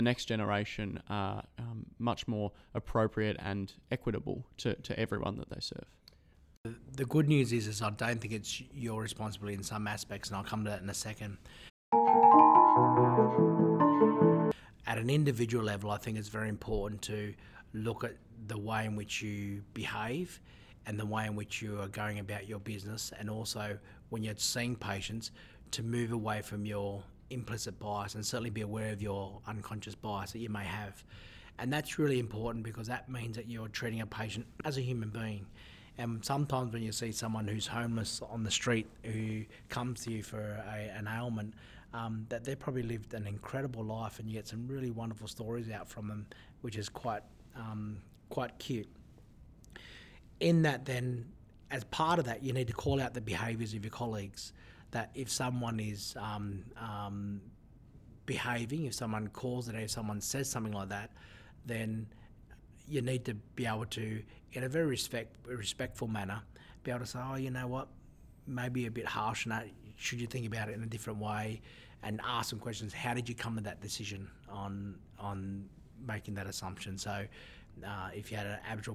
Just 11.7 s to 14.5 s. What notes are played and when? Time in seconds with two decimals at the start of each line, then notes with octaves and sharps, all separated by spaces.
11.92 A#3 G#5 A#5
12.07 G5 A5
12.13 A#3
12.23 G#5 A#5
12.31 D#4 C6
12.39 A5 B5
12.55 F4 A5 B5
12.76 B2
12.96 B2
13.17 A3
13.38 E3
13.59 E3
13.80 D4 A#5 C6
14.01 A3
14.21 E3